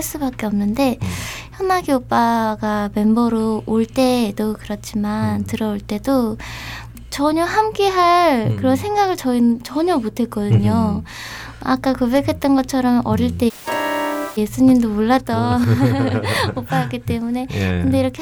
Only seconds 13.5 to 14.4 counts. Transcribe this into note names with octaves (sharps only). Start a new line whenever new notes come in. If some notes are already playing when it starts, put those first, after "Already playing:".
G#2 D4 E4 G4 C#5 A#5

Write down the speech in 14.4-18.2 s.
예수님도 몰랐던 오빠였기 때문에 예. 근데 이렇게